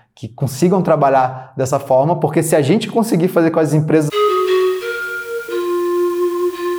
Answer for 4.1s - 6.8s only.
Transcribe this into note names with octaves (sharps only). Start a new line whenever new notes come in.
G#4
F#4
F#4
A#4
F4
F4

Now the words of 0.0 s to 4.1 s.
que consigam trabalhar dessa forma, porque se a gente conseguir fazer com que as empresas